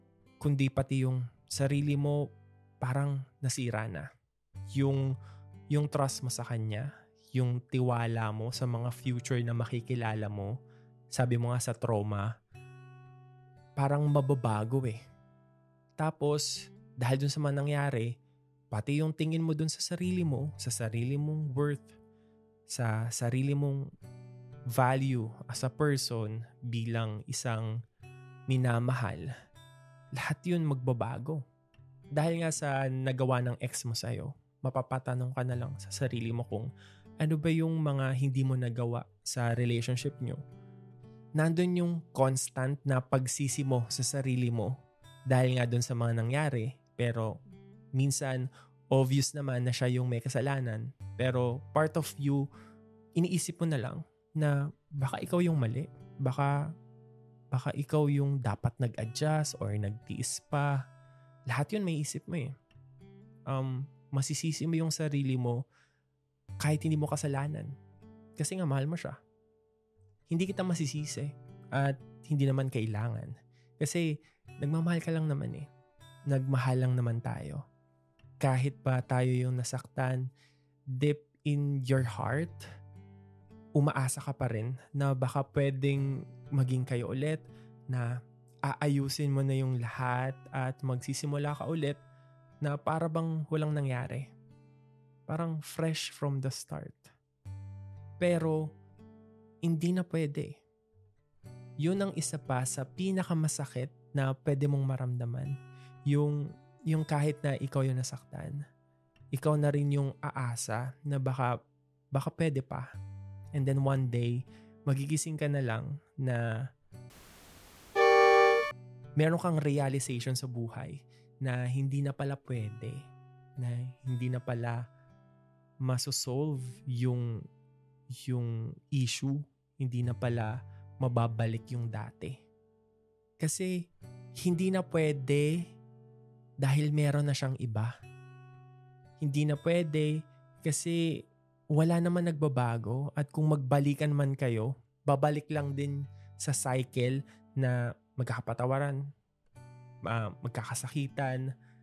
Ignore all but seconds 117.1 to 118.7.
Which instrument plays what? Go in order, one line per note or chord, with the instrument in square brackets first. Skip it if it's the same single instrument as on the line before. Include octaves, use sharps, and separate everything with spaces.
[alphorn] G4 [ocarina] A#4 [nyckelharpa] D5 C#6